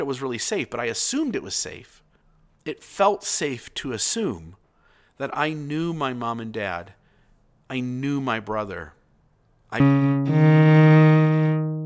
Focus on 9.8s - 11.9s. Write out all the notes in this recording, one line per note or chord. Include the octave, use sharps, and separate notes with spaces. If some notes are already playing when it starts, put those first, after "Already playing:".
Already playing: C#3
D#3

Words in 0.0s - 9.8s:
it was really safe, but I assumed it was safe. It felt safe to assume that I knew my mom and dad. I knew my brother. I